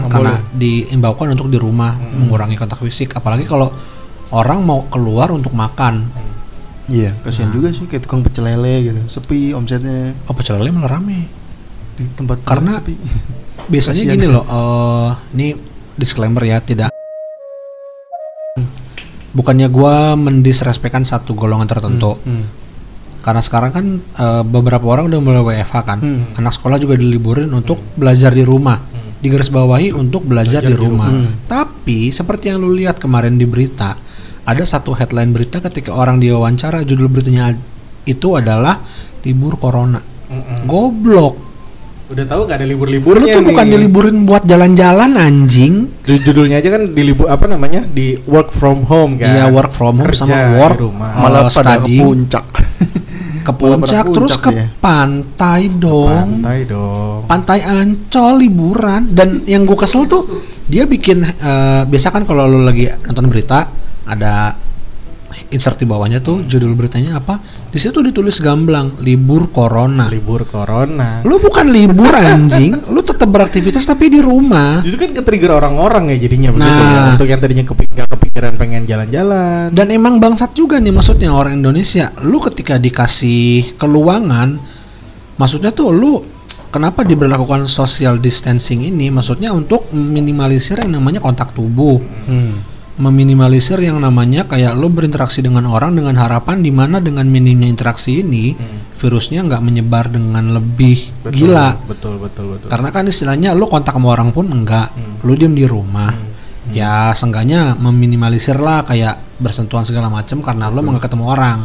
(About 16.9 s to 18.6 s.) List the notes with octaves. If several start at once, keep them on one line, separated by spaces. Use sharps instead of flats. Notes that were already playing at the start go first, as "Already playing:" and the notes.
Already playing: D#5
C#5
F5
D#5
D#5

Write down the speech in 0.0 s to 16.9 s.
Nggak karena diimbaukan untuk di rumah mengurangi kontak fisik. Apalagi kalau orang mau keluar untuk makan. Iya, kasihan Nah. juga sih kayak tukang pecel lele gitu. Sepi omsetnya Oh pecel lele malah rame. di tempat Karena- sepi. Biasanya Kasihan. gini loh, eh ini disclaimer ya, tidak.